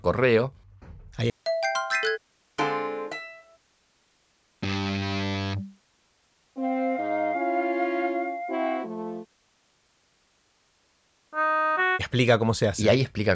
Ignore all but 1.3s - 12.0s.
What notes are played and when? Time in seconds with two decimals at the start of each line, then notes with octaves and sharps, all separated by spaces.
1.46 E5
1.63 G5 G6 C7
1.75 C6 F6
1.90 E6 G6 A6 B6 C7 D#7
2.03 A4 F#6 G#6
2.58 D3 G#3 C4 D4 F4 A4
3.11 E5
4.63 G2 G3
6.57 C4 F5
6.97 G#2 D#4 D#5
7.35 C#4 E4 F4
8.49 C4 E4 F#4
8.84 F3 A3
11.35 D#4
11.78 F#4